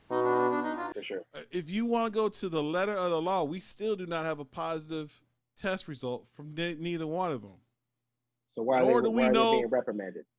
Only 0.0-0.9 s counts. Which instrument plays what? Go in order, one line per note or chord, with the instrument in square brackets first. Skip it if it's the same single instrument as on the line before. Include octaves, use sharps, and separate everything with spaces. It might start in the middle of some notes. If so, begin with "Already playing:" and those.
[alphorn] B2 [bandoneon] D#4
[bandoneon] D4
D#4
D4
D4
D#4
F4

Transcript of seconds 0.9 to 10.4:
For sure. uh, if you want to go to the letter of the law, we still do not have a positive test result from ne- neither one of them. So why Nor are they, do we why are know- being reprimanded?